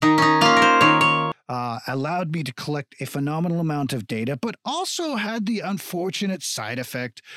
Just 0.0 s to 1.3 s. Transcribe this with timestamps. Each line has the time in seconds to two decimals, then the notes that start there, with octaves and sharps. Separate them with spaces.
0.02 D#3 D#4
0.18 C#4 D#4
0.41 A#3 C#4 F4
0.57 A#4
0.62 C5
0.81 D#3 C#5
1.01 C#5